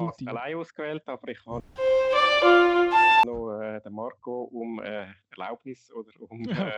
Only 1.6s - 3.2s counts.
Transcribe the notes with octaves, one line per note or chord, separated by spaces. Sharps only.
C5
D5
F4
A5